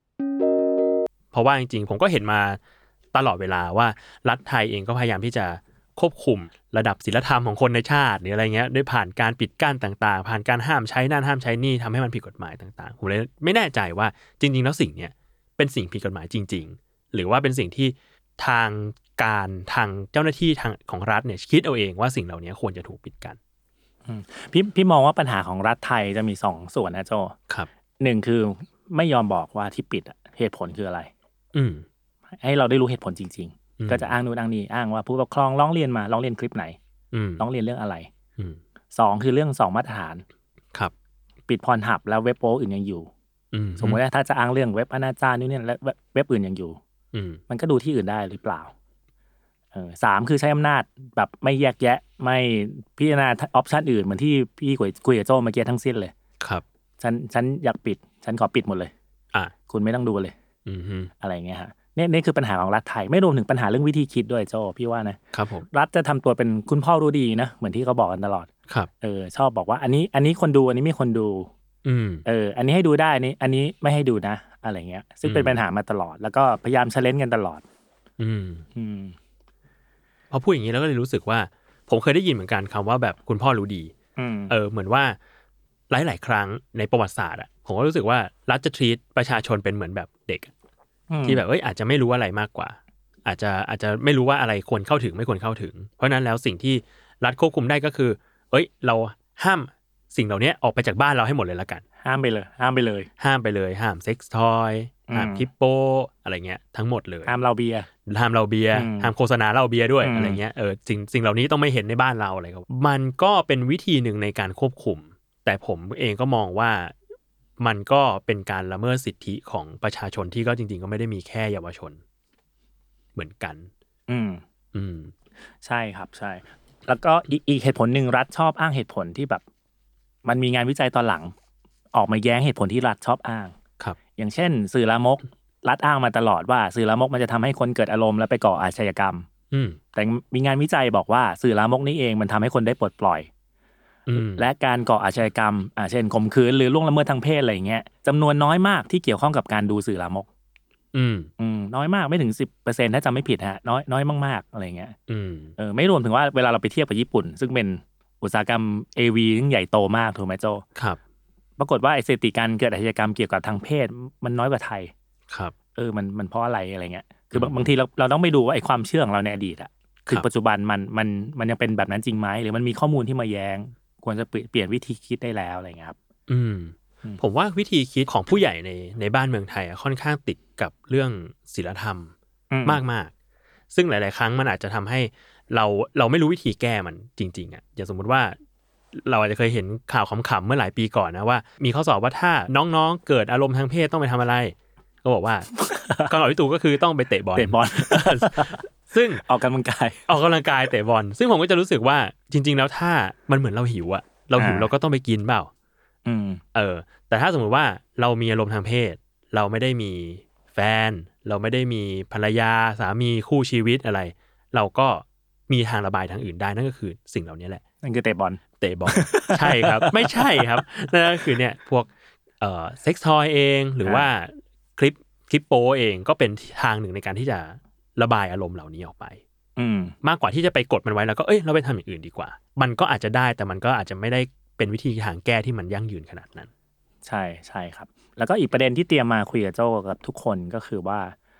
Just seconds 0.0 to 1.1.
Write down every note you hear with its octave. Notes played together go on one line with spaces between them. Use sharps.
C#4
F#4 A#4 D#5
C#4
F#4 A#4 D#5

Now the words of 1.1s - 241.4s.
เพราะว่าจริงๆ ผมก็เห็นมาตลอดเวลาว่ารัฐไทยเองก็พยายามที่จะควบคุมระดับศีลธรรมของคนในชาติหรืออะไรเงี้ยด้วยผ่านการปิดกั้นต่างๆ ผ่านการห้ามใช้นั่นห้ามใช้นี่ทำให้มันผิดกฎหมายต่างๆผมเลยไม่แน่ใจว่าจริง ๆ แล้วสิ่งเนี้ยเป็นสิ่งผิดกฎหมายจริง ๆ หรือว่าเป็นสิ่งที่ทางการทางเจ้าหน้าที่ทางของรัฐเนี่ยคิดเอาเองว่าสิ่งเหล่านี้ควรจะถูกปิดกั้นพี่พี่มองว่าปัญหาของรัฐไทยจะมีสองส่วนนะโจครับหนึ่งคือไม่ยอมบอกว่าที่ปิดอะเหตุผลคืออะไรอืมให้เราได้รู้เหตุผลจริงอืมๆก็จะอ้างนู่นอ้างนี่อ้างว่าผู้ปกครองร้องเรียนมาร้องเรียนคลิปไหนอืมร้องเรียนเรื่องอะไรอืมสองคือเรื่องสองมาตรฐานครับปิดพรหับแล้วเว็บโป๊อื่นยังอยู่อืมสมมติว่าถ้าจะอ้างเรื่องเว็บอนาจารนี่เนี่ยและเว็บเว็บอื่นยังอยู่อืมมันก็ดูที่อื่นได้หรือเปล่าเออสามคือใช้อำนาจแบบไม่แยกแยะ ไม่พิจารณาออปชันอื่นเหมือนที่พี่คุยคุยกับโจเมื่อกี้ทั้งสิ้นเลยครับฉันฉันอยากปิด ฉันขอปิดหมดเลยอะคุณไม่ต้องดูเลยอืมฮึอะไรเงี้ยฮะเนี่ยนี่คือปัญหาของรัฐไทย ไม่รวมถึงปัญหาเรื่องวิธีคิดด้วยโจพี่ว่านะครับผมรัฐจะทำตัวเป็นคุณพ่อรู้ดีนะ เหมือนที่เขาบอกกันตลอดครับเออชอบบอกว่า อันนี้อันนี้คนดูอันนี้ไม่คนดูอืมเออ อันนี้ให้ดูได้อันนี้ อันนี้ไม่ให้ดูนะ อะไรเงี้ย ซึ่งเป็นอืมปัญหามาตลอด แล้วก็พยายามเชลเลนกันตลอดอืมอืมพอพูดอย่างนี้แล้วก็เลยรู้สึกว่าผมเคยได้ยินเหมือนกันคำว่าแบบคุณพ่อรู้ดีอืมเออ เหมือนว่าหลาย ๆ ครั้งในประวัติศาสตร์อะผมก็รู้สึกว่า รัฐจะ treat ประชาชนเป็นเหมือนแบบเด็กอะ ที่แบบเอ้ยอาจจะไม่รู้อะไรมากกว่าอาจจะอาจจะไม่รู้ว่าอะไรควรเข้าถึงไม่ควรเข้าถึง เพราะฉะนั้นแล้วสิ่งที่รัฐควบคุมได้ก็คือเอ้ย เราห้ามสิ่งเหล่านี้ออกไปจากบ้านเราให้หมดเลยละกัน ห้ามไปเลย ห้ามไปเลย ห้ามไปเลย ห้ามเซ็กซ์ทอยอืม ห้ามคริปโปอะไรเงี้ยทั้งหมดเลยห้ามเราเบียร์ห้ามเราเบียร์อืมห้ามโฆษณาเราเบียร์ด้วยอืมอะไรเงี้ยเออสิ่งสิ่งเหล่านี้ต้องไม่เห็นในบ้านเราอะไรครับมันก็เป็นวิธีหนึ่งในการควบคุมแต่ผมเองก็มองว่ามันก็เป็นการละเมิดสิทธิของประชาชนที่ก็จริง ๆ ก็ไม่ได้มีแค่เยาวชนเหมือนกันอืมอืมใช่ครับใช่แล้วก็อีกอีกเหตุผลหนึ่งรัฐชอบอ้างเหตุผลที่แบบมันมีงานวิจัยตอนหลังออกมาแย้งเหตุผลที่รัฐชอบอ้างครับอย่างเช่น สื่อลามกรัฐอ้างมาตลอดว่า สื่อลามกมันจะทำให้คนเกิดอารมณ์และไปก่ออาชญากรรมอืมแต่มีงานวิจัยบอกว่าสื่อลามกนี้เองมันทำให้คนได้ปลดปล่อยอืมและการก่ออาชญากรรมอ่าเช่นข่มขืนหรือล่วงละเมิดทางเพศอะไรอย่างเงี้ยจำนวนน้อยมากที่เกี่ยวข้องกับการดูสื่อลามกอืมอืมน้อยมากไม่ถึงสิบเปอร์เซ็นถ้าจำไม่ผิดฮะน้อยน้อยมากๆอะไรเงี้ยอืมเออไม่รวมถึงว่าเวลาเราไปเทียบกับญี่ปุ่น ซึ่งเป็นอุตสาหกรรม AV ซึ่งใหญ่โตมากถูกไหมโจ ครับปรากฏว่าไอสถิติการเกิดอาชญากรรมเกี่ยวกับทางเพศมันน้อยกว่าไทยครับ เออมันมันเพราะอะไรอะไรเงี้ย คือบางบางทีเราเราต้องไปดูว่าไอความเชื่อของเราในอดีตอะถึงปัจจุบันมันมันมันยังเป็นแบบนั้นจริงไหมหรือมันมีข้อมูลที่มาแย้งควรจะเปลี่ยนเปลี่ยนวิธีคิดได้แล้วอะไรเงี้ยครับอืมอืม ผมว่าวิธีคิดของผู้ใหญ่ในในบ้านเมืองไทยอะค่อนข้างติดกับเรื่องศีลธรรมอืมากมากๆซึ่งหลาย ๆ ครั้งมันอาจจะทำให้เราเราไม่รู้วิธีแก้มันจริง ๆอะอย่างสมมุติว่าเราอาจจะเคยเห็นข่าวขำๆเมื่อหลายปีก่อนนะว่า มีข้อสอบว่าถ้าน้องๆ เกิดอารมณ์ทางเพศต้องไปทำอะไรก็บอกว่าคำตอบที่ถูกก็คือต้องไปเตะบอลเตะบอลซึ่งออกกำลังกายออกกำลังกายเตะบอลซึ่งผมก็จะรู้สึกว่าจริง ๆ แล้วถ้ามันเหมือนเราหิวอะเราหิวอ่าเราก็ต้องไปกินเปล่าอืมเออแต่ถ้าสมมุติว่าเรามีอารมณ์ทางเพศเราไม่ได้มีแฟนเราไม่ได้มีภรรยาสามีคู่ชีวิตอะไรเราก็มีทางระบายทางอื่นได้นั่นก็คือสิ่งเหล่านี้แหละ นั่นคือเตะบอลเตะบอลใช่ครับ ไม่ใช่ครับนั่นก็คือเนี่ยพวกเอ่อเซ็กซ์ทอยเองหรือว่าคลิปคลิปโปเองก็เป็นทางหนึ่งในการที่จะระบายอารมณ์เหล่านี้ออกไปอืมมากกว่าที่จะไปกดมันไว้แล้วก็เอ้ยเราไปทำอย่างอื่นดีกว่ามันก็อาจจะได้แต่มันก็อาจจะไม่ได้เป็นวิธีทางแก้ที่มันยั่งยืนขนาดนั้นใช่ใช่ครับ แล้วก็อีกประเด็นที่เตรียมมาคุยกับโจกับทุกคนก็คือว่า